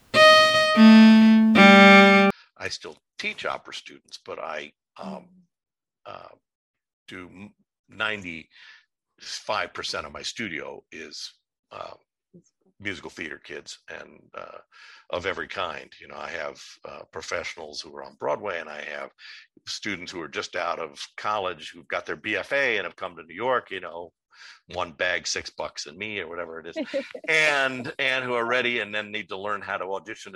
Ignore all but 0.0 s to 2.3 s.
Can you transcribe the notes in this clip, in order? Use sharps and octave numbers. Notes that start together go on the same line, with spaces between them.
D#5
A3
G3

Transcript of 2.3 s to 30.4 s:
I still teach opera students, but I um, uh, do 95% of my studio is uh, musical theater kids and uh, of every kind. You know, I have uh, professionals who are on Broadway, and I have students who are just out of college who've got their BFA and have come to New York. You know, one bag six bucks and me or whatever it is. And and who are ready and then need to learn how to audition